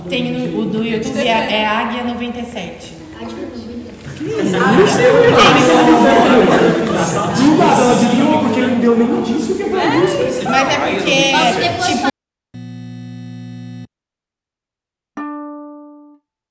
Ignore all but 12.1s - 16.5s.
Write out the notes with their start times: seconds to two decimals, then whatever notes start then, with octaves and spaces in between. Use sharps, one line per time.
12.54 A#2 F3 B3
15.17 D4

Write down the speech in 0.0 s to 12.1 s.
Tem no, o do YouTube é, é Águia 97. Adivinhou porque ele não deu nem indício que é. Mas é porque, tipo,